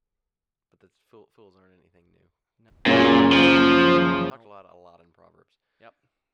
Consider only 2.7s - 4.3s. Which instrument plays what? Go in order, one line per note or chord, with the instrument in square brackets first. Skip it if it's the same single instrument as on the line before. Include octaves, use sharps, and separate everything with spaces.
[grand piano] F#2 C#3 F#3 A#3 C#4 [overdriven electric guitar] A#2
[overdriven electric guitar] F3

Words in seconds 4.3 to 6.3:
talked a lot a lot in proverbs Yep.